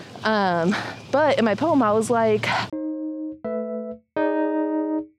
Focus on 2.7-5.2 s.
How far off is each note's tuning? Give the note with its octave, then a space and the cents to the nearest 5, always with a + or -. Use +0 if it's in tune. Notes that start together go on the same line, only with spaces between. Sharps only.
D#4 +0 C5 +40
A3 +0 B4 +10 E5 +0
D#4 +0 G#4 -15 D5 -15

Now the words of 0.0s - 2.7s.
Um, but in my poem, I was like,